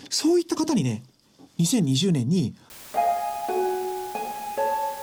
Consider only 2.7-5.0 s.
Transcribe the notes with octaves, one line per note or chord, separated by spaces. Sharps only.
D#5 F5 G#5
F#4 G#5
G#5
C#5 A5